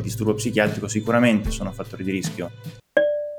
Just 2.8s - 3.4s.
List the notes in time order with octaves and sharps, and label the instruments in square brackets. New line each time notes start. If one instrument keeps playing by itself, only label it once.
[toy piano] D5